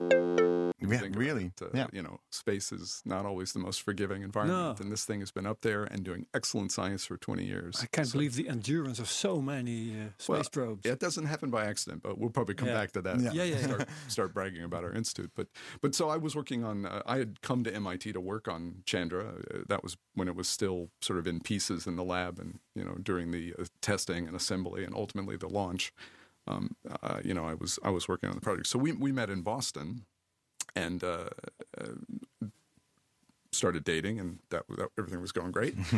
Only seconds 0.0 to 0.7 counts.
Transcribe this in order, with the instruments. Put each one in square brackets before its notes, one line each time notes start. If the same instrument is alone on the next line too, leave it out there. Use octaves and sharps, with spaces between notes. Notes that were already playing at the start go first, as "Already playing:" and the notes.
Already playing: [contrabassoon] F2
[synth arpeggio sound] C5
A4